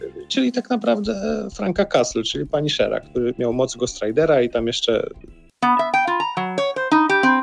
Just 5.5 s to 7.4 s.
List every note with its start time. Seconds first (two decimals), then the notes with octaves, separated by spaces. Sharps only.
5.62 B3
5.79 E5
5.94 G5
6.07 F4
6.20 A#5
6.37 F#3
6.58 C#5
6.76 C5
6.91 D#4
7.09 G4
7.23 C4